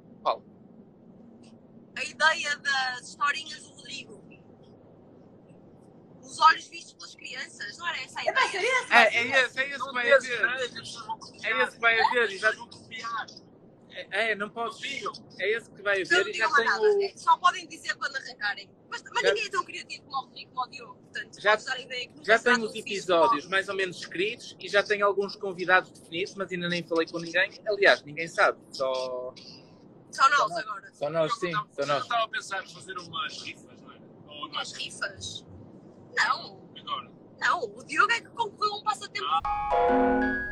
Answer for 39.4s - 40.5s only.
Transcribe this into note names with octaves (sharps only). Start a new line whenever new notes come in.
G#5 C#6 D#6
B4 C5 D#5 F5 G#5 B5
A3 C4 F#4 D#5 G#5 F#6
G#6